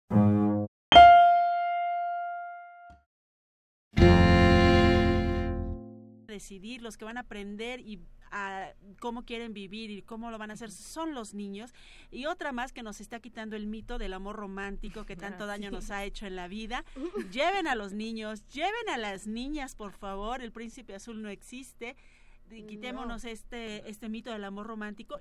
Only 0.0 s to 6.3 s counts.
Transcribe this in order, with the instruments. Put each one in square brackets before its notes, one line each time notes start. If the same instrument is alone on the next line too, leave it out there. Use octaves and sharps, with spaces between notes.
[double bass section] G#2
[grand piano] F5 G7
[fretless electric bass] D#1 F2 [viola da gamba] A2 C4 F4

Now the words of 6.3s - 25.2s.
decidir, los que van a aprender y a cómo quieren vivir y cómo lo van a hacer son los niños. Y otra más que nos está quitando el mito del amor romántico que tanto daño nos ha hecho en la vida. Lleven a los niños, lleven a las niñas, por favor. El príncipe azul no existe. Quitémonos este, este mito del amor romántico